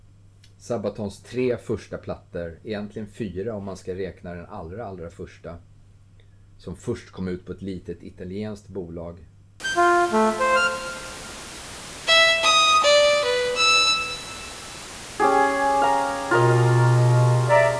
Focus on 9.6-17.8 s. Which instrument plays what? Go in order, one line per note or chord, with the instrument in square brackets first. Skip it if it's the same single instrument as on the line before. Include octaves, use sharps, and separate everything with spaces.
[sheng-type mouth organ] G6
F4
A3
C5
F6
[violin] E5
D#6
D5
B4
E6
[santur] C#4 G4 G#4
F5 A#5
[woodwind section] B2 [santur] F4 A#4 D#5
[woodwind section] D5 E5 A#5